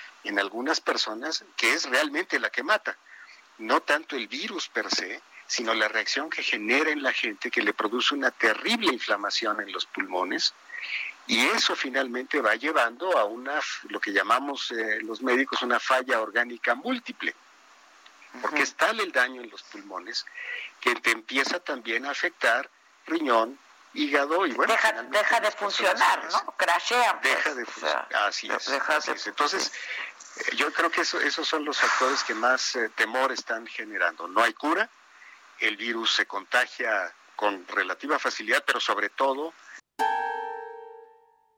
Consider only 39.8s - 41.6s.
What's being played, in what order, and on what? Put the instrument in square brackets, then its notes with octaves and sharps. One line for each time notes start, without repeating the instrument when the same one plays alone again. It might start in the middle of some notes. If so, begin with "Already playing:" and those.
[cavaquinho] A4 A#4 G5 G#5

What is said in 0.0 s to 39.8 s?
en algunas personas que es realmente la que mata. No tanto el virus per se, sino la reacción que genera en la gente que le produce una terrible inflamación en los pulmones. Y eso finalmente va llevando a una lo que llamamos eh, los médicos una falla orgánica múltiple. Porque es tal el daño en los pulmones que te empieza también a afectar riñón, hígado y bueno. Deja, de funcionar, ¿no? Crashea. Pues, deja de funcionar. Así es. Entonces, eh, yo creo que eso, esos son los factores que más eh, temor están generando. No hay cura, el virus se contagia con relativa facilidad, pero sobre todo